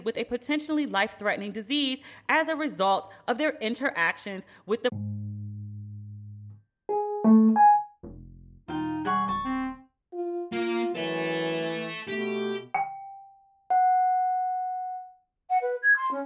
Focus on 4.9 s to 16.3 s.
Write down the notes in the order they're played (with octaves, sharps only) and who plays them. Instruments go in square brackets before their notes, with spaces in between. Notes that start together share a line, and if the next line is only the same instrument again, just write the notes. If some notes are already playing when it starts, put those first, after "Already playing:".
[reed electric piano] G#2
G#4
A3
G#5
[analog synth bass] F1
[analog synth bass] E1 [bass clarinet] D#4 [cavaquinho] F4 G5
[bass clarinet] G3 [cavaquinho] G#4 F#5 C#6
[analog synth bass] D1 [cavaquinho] A5 C#6
[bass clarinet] C4
[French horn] F4
[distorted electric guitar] A#3 [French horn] F4
[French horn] F#2 [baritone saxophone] E3 [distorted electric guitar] A4 E5
[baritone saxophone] B2 [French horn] A3 [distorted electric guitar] G4
[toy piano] G5
[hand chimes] F#5
[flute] F#5
B4
G#6
C6
C#4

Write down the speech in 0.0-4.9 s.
with a potentially life threatening disease as a result of their interactions with the